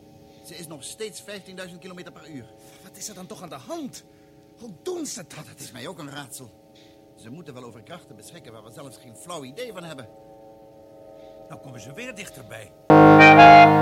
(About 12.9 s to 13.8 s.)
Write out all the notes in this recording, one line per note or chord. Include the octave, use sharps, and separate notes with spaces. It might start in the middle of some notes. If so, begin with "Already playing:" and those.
Already playing: G#2 D#3
D#5 G5
F5 G#5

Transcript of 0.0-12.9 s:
Ze is nog steeds 15.000 kilometer per uur. Wat is er dan toch aan de hand? Hoe doen ze dat? Het is mij ook een raadsel. Ze moeten wel over krachten beschikken waar we zelfs geen flauw idee van hebben. Nou komen ze weer dichterbij.